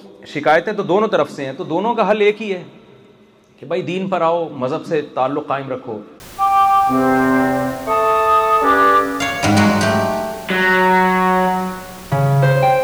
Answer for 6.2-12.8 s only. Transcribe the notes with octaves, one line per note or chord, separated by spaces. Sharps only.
G5 D6
E2 C3 C4
A4 E5 A5 C#6 D#6
G2 G3 C#4 A4 B4 D6
C#5 F5
G#2 G3
F#3 G#3 F#4
A3 G4
F#3
C#3
C5
G5